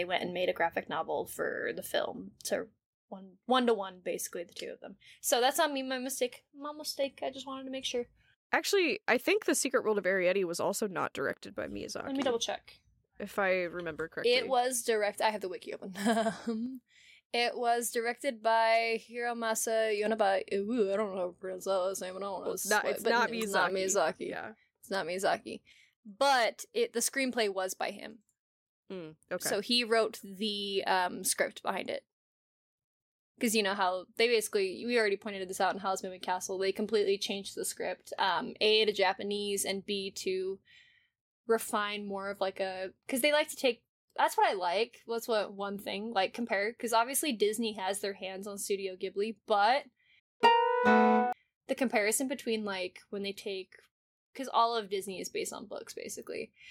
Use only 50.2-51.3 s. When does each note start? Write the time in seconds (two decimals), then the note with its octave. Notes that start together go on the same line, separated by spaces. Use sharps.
50.43 A#4 B4 A#5
50.85 A3 B3 F#4 A4